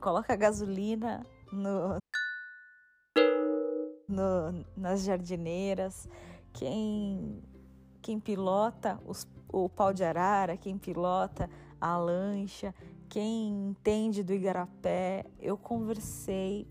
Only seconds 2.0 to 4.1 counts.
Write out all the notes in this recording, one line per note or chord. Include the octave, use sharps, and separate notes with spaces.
F#6 A6
D#4 A#4 B4 C#5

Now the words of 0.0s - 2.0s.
coloca gasolina no,